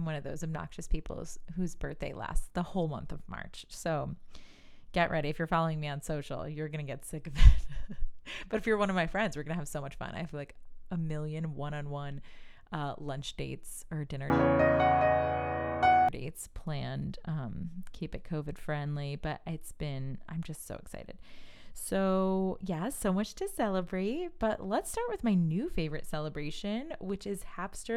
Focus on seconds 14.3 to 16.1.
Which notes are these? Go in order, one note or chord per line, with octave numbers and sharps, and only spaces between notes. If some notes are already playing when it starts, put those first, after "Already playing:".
Already playing: E2 C#3 E3
C#5
D#5
F#5
D#5
F#5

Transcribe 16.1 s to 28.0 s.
dates planned. Um, keep it COVID friendly, but it's been. I'm just so excited. So, yeah, so much to celebrate. But let's start with my new favorite celebration, which is Hapster